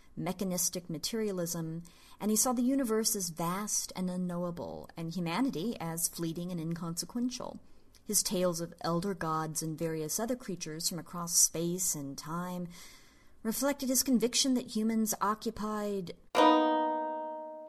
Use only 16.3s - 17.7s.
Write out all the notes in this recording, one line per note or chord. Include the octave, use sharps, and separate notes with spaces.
A#3 B3 D#4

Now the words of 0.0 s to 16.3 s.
mechanistic materialism, and he saw the universe as vast and unknowable, and humanity as fleeting and inconsequential. His tales of elder gods and various other creatures from across space and time reflected his conviction that humans occupied